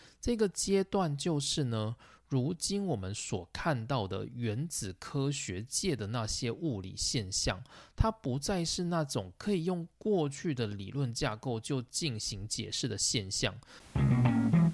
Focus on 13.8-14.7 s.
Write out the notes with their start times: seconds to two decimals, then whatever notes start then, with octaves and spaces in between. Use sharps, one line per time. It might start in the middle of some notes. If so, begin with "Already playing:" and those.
13.95 C#2 C3 G#3
14.11 A#1 B2 A#3
14.28 A2 A#3 C#4
14.52 D2 E3 F#3 G#3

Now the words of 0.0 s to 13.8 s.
这个阶段就是呢。如今我们所看到的原子科学界的那些物理现象，它不再是那种可以用过去的理论架构就进行解释的现象。